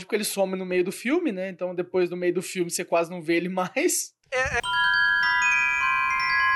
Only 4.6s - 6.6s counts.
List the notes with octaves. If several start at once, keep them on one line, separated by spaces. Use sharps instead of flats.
B5 F6 G7
G#6
G6
G#6
G6
B5 D#6 G6 B6
D#7
D7
C6 G6
C7
B6
G#6
C6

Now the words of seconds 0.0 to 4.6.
porque ele some no meio do filme, né? Então, depois do meio do filme, você quase não vê ele mais. É,